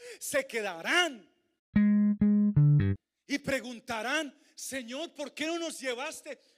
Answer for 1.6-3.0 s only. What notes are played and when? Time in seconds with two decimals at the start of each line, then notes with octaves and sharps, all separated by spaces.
1.76 G#3
2.21 G#3
2.57 D3
2.79 G2